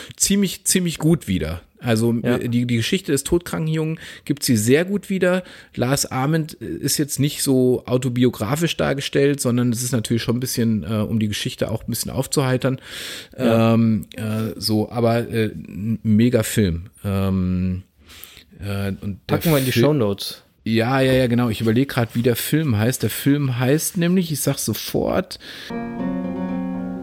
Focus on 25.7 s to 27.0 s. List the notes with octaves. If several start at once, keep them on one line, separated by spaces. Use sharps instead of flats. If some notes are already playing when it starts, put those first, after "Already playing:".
Already playing: C#3 F3 A#3
F#3 C4
C4
F#3
C4
A#2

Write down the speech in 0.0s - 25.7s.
ziemlich, ziemlich gut wieder. Also Ja. äh, die, die Geschichte des todkranken Jungen gibt sie sehr gut wieder. Lars Ament äh, ist jetzt nicht so autobiografisch dargestellt, sondern es ist natürlich schon ein bisschen, äh, um die Geschichte auch ein bisschen aufzuheitern. Ähm, äh, so, aber äh, ein mega Film. Ähm, äh, und Packen wir in die Film- Shownotes. ja, ja, ja, genau. Ich überlege gerade, wie der Film heißt. Der Film heißt nämlich, ich sag sofort,